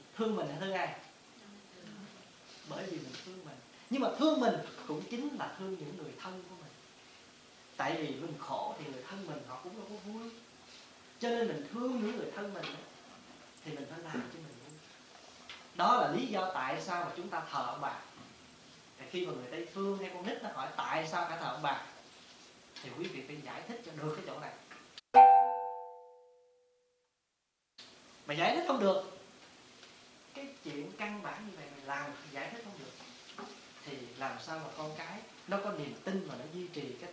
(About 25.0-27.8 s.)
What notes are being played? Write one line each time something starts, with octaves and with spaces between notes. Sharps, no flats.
B4 F5 G5 A5